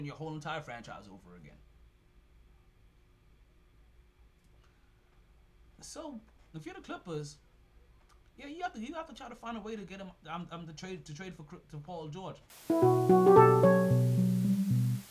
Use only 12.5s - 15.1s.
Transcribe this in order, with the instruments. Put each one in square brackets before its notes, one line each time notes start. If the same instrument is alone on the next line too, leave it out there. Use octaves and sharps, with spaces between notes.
[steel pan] E4
[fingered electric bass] B2 [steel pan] F#4
[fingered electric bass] F#3 [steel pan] F#4
[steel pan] G4
[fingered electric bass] B2 [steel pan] A4
[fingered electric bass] F#3 [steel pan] C#5
[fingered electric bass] B2
F#3
G3
B2